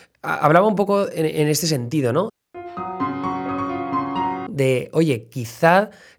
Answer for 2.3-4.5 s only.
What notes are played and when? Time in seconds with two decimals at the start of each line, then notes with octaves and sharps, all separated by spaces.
2.54 F4
2.77 F#3 D#6
3.00 C#3 C6
3.23 F#3 C#6
3.46 C#4 D#6
3.58 C#6
3.69 F4
3.92 C#3 C6
4.15 F#3 A#5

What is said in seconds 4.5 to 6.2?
De, oye, quizá